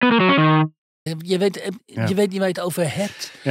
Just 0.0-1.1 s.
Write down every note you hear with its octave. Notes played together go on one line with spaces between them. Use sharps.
B3
A#3
F#3
C#4
D#3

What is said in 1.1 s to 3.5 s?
Je weet, je weet niet waar je het over hebt.